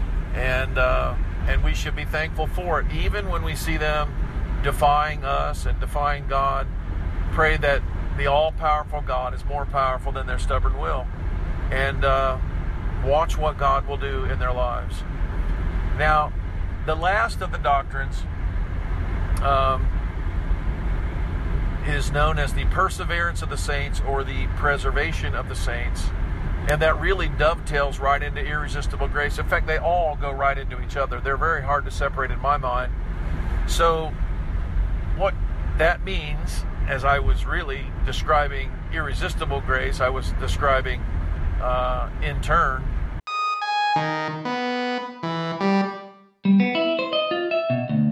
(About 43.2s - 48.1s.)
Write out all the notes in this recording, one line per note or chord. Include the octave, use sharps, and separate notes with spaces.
D#6
G#5
D#3
B3
E3
G3
G3
B3
E4
C5
D#5
F4
E5
B2
D2